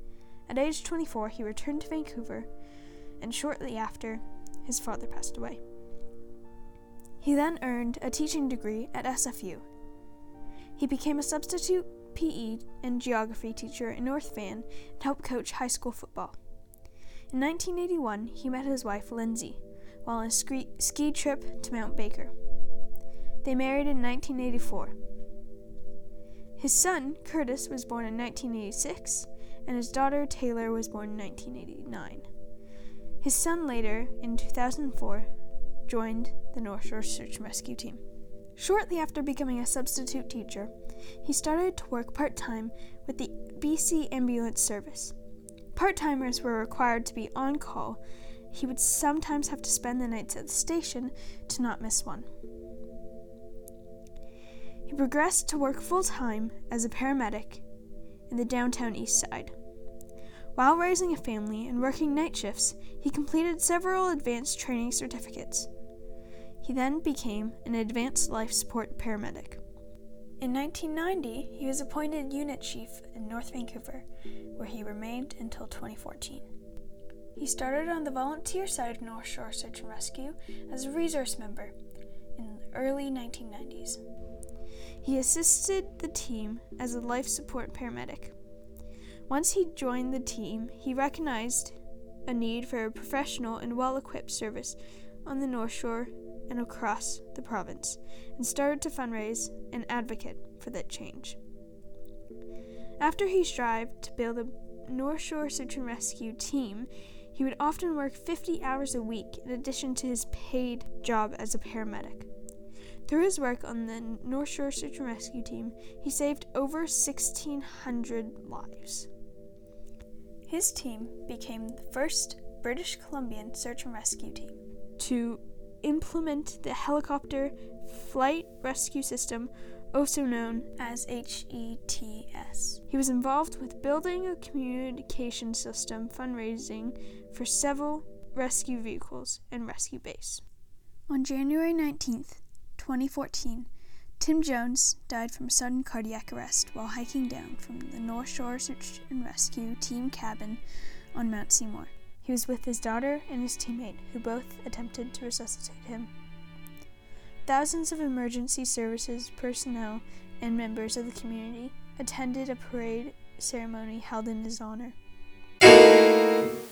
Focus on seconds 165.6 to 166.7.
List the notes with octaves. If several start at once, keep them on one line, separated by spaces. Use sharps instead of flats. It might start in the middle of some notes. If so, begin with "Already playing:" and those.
A3 A#3 D#4 E4 F#4 F5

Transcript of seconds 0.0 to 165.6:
At age 24, he returned to Vancouver, and shortly after, his father passed away. He then earned a teaching degree at SFU. He became a substitute PE and geography teacher in North Van and helped coach high school football. In 1981, he met his wife Lindsay while on a ski, trip to Mount Baker. They married in 1984. His son, Curtis, was born in 1986, and his daughter, Taylor, was born in 1989. His son later, in 2004, joined the North Shore Search and Rescue Team. Shortly after becoming a substitute teacher, he started to work part time with the BC Ambulance Service. Part timers were required to be on call. He would sometimes have to spend the nights at the station to not miss one. He progressed to work full time as a paramedic in the downtown east side. While raising a family and working night shifts, he completed several advanced training certificates. He then became an advanced life support paramedic. In 1990, he was appointed unit chief in North Vancouver, where he remained until 2014. He started on the volunteer side of North Shore Search and Rescue as a resource member in the early 1990s. He assisted the team as a life support paramedic. Once he joined the team, he recognized a need for a professional and well equipped service on the North Shore and across the province and started to fundraise and advocate for that change. After he strived to build a North Shore Search and Rescue team, he would often work 50 hours a week in addition to his paid job as a paramedic. Through his work on the North Shore Search and Rescue team, he saved over 1,600 lives. His team became the first British Columbian search and rescue team to implement the helicopter flight rescue system, also known as HETS. He was involved with building a communication system fundraising for several rescue vehicles and rescue base. On January 19th, 2014, Tim Jones died from sudden cardiac arrest while hiking down from the North Shore Search and Rescue Team cabin on Mount Seymour. He was with his daughter and his teammate, who both attempted to resuscitate him. Thousands of emergency services personnel and members of the community attended a parade ceremony held in his honor.